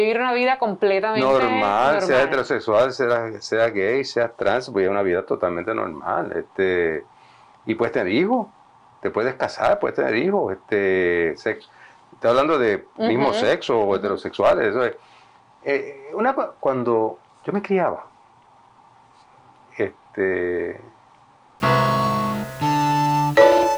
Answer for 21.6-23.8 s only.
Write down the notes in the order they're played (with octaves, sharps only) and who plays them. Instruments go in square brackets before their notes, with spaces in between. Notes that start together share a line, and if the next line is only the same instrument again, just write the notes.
[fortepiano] C2 B4 [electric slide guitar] G#3 A#4 A#5 [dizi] C#6
[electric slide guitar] D3 [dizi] A5
[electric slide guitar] E4 F4 [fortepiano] A4 B4 D5 [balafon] C#5 [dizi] A5